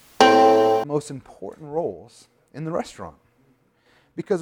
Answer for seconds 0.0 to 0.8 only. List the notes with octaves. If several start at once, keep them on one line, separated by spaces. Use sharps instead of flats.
A2 C4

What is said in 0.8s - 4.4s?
most important roles in the restaurant. Because